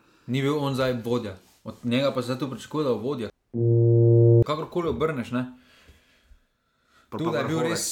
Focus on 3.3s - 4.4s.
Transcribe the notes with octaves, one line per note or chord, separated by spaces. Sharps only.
A#2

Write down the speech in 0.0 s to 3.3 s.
Ni bil on zdaj vodja. Od njega pa se zdaj tu pričakuje, da bo vodja.